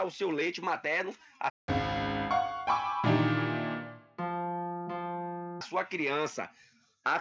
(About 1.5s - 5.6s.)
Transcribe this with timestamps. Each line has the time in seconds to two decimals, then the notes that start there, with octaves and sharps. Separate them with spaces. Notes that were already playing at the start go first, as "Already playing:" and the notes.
1.68 G#1 C#2
2.31 F5 F#5 C#6
2.67 G5 G#5 B5 C#6 D6 E6
3.04 A#2 D#3 E3 D4 D#4 G4
4.18 F3
4.89 F3